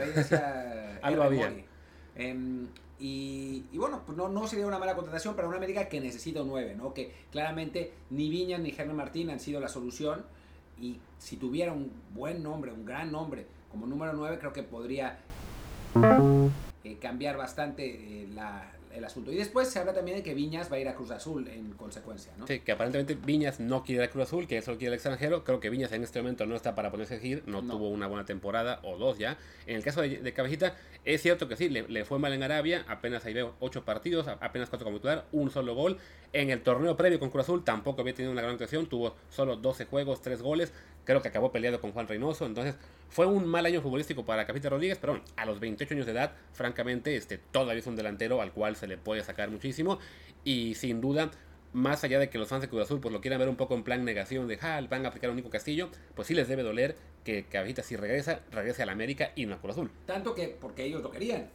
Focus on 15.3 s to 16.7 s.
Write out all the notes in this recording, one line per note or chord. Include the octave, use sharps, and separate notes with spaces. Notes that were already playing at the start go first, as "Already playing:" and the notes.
A#2
A3
C4
C#3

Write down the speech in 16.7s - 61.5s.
eh, cambiar bastante eh, la- el asunto. Y después se habla también de que Viñas va a ir a Cruz Azul en consecuencia, ¿no? Sí, que aparentemente Viñas no quiere ir a Cruz Azul, que solo quiere el extranjero. Creo que Viñas en este momento no está para ponerse a elegir, no, No. tuvo una buena temporada o dos ya. En el caso de, de Cabecita, es cierto que sí, le, le fue mal en Arabia, apenas ahí veo ocho partidos, a- apenas cuatro como titular, un solo gol. En el torneo previo con Cruz Azul tampoco había tenido una gran actuación, tuvo solo 12 juegos, 3 goles. Creo que acabó peleado con Juan Reynoso, entonces fue un mal año futbolístico para Capita Rodríguez, pero a los 28 años de edad, francamente, este, todavía es un delantero al cual se le puede sacar muchísimo y sin duda más allá de que los fans de Cruz Azul pues lo quieran ver un poco en plan negación de ah, van a aplicar a un Nico Castillo, pues sí les debe doler que Cabecita si regresa, regrese a la América y no a Cruz Azul. Tanto que porque ellos lo querían.